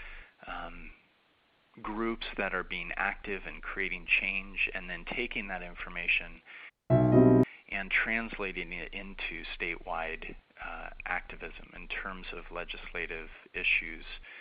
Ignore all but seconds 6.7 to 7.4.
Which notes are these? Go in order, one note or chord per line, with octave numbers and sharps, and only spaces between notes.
B1 E5
B2 G3 C4 E4 D#5